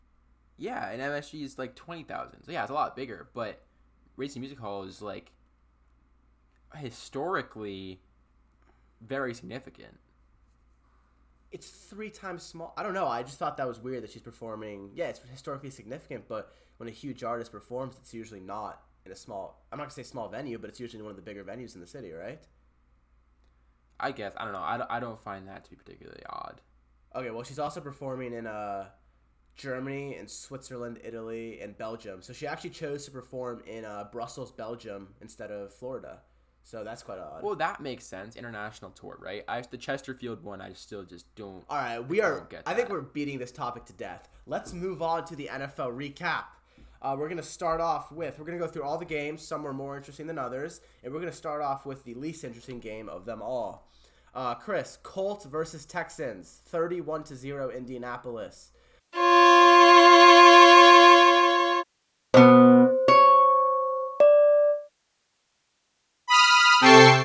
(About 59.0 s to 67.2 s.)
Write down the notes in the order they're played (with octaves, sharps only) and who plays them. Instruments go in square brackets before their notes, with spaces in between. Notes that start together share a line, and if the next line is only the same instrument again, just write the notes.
[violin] F4 C#5
[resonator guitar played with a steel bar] B2 B3 [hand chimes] C5
[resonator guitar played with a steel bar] C#5
[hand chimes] D5
[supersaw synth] B5 D#6 F6
C3 A4 G5 A5 C#6 C7